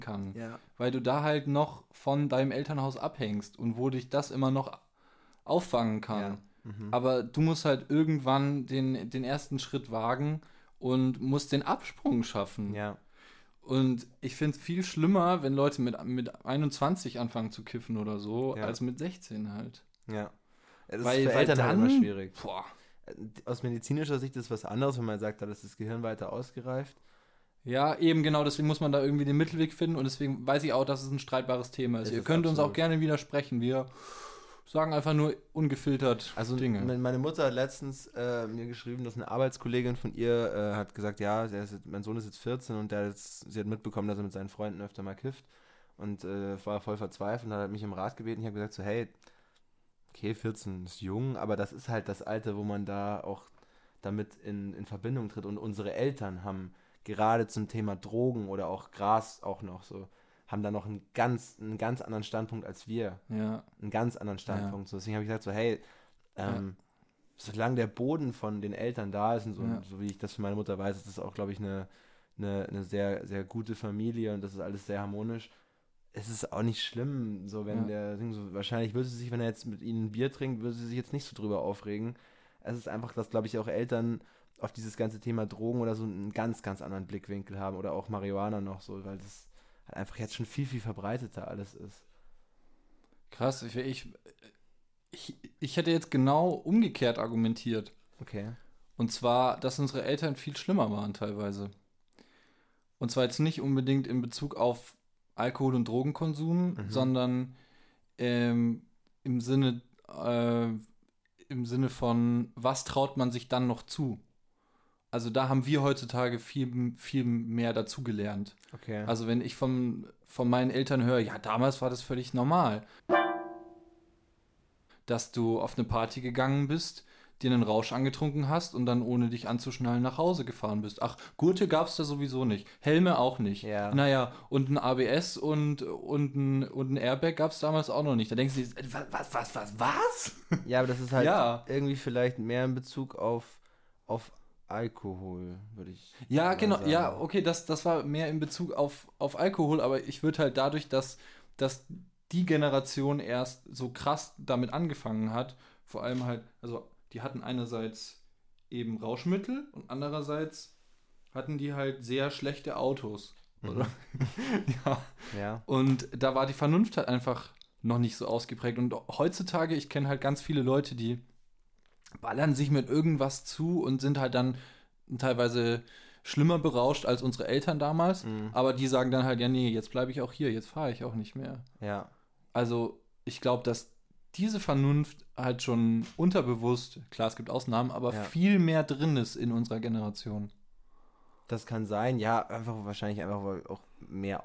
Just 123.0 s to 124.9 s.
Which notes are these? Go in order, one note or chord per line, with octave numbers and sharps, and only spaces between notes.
E4 F4 D5 G5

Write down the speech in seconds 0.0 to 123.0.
kann. Ja. weil du da halt noch von deinem Elternhaus abhängst und wo dich das immer noch auffangen kann. Ja. Mhm. Aber du musst halt irgendwann den, den ersten Schritt wagen und musst den Absprung schaffen. Ja. Und ich finde es viel schlimmer, wenn Leute mit, mit 21 anfangen zu kiffen oder so, Ja. als mit 16 halt. Ja. Das weil, ist für weil Eltern halt dann, immer schwierig. Boah. Aus medizinischer Sicht ist was anderes, wenn man sagt, da ist das Gehirn weiter ausgereift. Ja, eben genau, deswegen muss man da irgendwie den Mittelweg finden und deswegen weiß ich auch, dass es ein streitbares Thema ist. Es Ihr ist könnt uns auch absolut. gerne widersprechen. Wir sagen einfach nur ungefiltert Also Dinge. me- meine Mutter hat letztens äh, mir geschrieben, dass eine Arbeitskollegin von ihr äh, hat gesagt, ja, ist mein Sohn ist jetzt 14 und der hat jetzt, sie hat mitbekommen, dass er mit seinen Freunden öfter mal kifft und äh, war voll verzweifelt und hat mich im Rat gebeten. Ich habe gesagt so, hey, okay, 14 ist jung, aber das ist halt das Alter, wo man da auch damit in, in Verbindung tritt und unsere Eltern haben gerade zum Thema Drogen oder auch Gras auch noch so, haben da noch einen ganz, einen ganz anderen Standpunkt als wir ja. einen ganz anderen Standpunkt. So, deswegen habe ich gesagt, so, hey, ähm, solange der Boden von den Eltern da ist und so, Ja. so wie ich das für meine Mutter weiß, ist das auch, glaube ich, eine, eine, eine sehr, sehr gute Familie und das ist alles sehr harmonisch. Es ist auch nicht schlimm, so wenn Ja. der so, wahrscheinlich würde sie sich, wenn er jetzt mit ihnen ein Bier trinkt, würde sie sich jetzt nicht so drüber aufregen. Es ist einfach, dass, glaube ich, auch Eltern auf dieses ganze Thema Drogen oder so einen ganz, ganz anderen Blickwinkel haben oder auch Marihuana noch so, weil das halt einfach jetzt schon viel, viel verbreiteter alles ist. Krass, ich, ich, ich, ich hätte jetzt genau umgekehrt argumentiert. Okay. Und zwar, dass unsere Eltern viel schlimmer waren teilweise. Und zwar jetzt nicht unbedingt in Bezug auf Alkohol- und Drogenkonsum, Mhm. sondern ähm, im Sinne äh, im Sinne von, was traut man sich dann noch zu? Also da haben wir heutzutage viel, viel mehr dazugelernt. Okay. Also wenn ich vom, von meinen Eltern höre, ja, damals war das völlig normal,